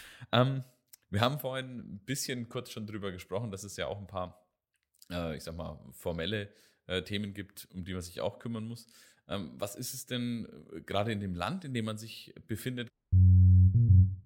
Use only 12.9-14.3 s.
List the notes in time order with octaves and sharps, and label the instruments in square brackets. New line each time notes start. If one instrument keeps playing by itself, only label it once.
[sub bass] F#2
A#2
F#2